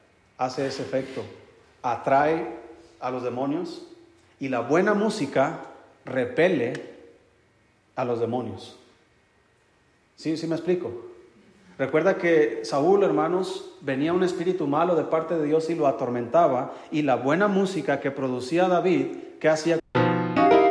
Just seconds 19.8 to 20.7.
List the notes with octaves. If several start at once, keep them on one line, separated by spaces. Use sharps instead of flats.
B2 D#3 F3
C#4 D#4 F#4 G4 F5
D#4 E4 A#4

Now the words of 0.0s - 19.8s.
hace ese efecto, atrae a los demonios y la buena música repele a los demonios. ¿Sí, sí me explico? Recuerda que Saúl, hermanos, venía un espíritu malo de parte de Dios y lo atormentaba, y la buena música que producía David, ¿qué hacía